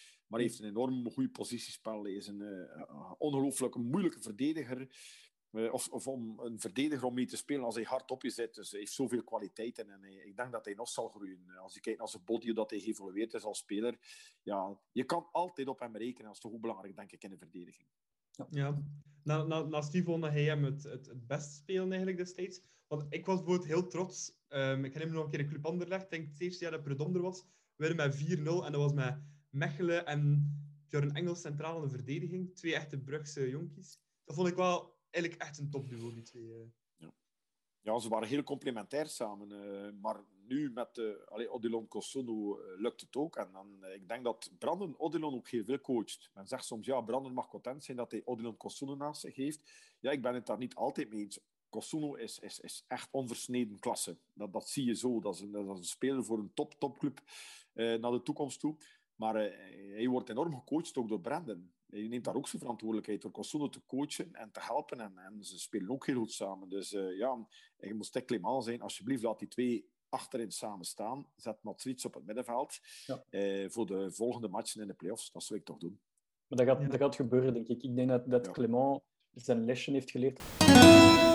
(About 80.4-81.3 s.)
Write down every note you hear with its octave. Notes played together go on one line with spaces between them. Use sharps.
D#4
C#4
B3
E4